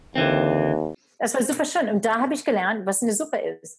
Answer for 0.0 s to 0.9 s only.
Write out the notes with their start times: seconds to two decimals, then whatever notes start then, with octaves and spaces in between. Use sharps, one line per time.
0.15 D#2 D3 E3 C4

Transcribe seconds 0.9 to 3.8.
das war super schön. Und da habe ich gelernt, was eine Suppe ist.